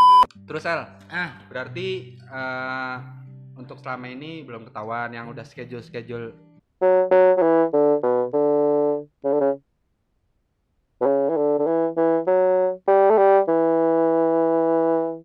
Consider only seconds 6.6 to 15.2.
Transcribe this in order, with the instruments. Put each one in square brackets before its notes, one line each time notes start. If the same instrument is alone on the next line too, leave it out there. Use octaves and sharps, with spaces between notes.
[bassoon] F#3
F#3
F#3
E3
D3
B2
D3
C#3
D3
C#3
B2
C#3
E3
D3
D3
E3
E3
F#3
G3
A3
G3
E3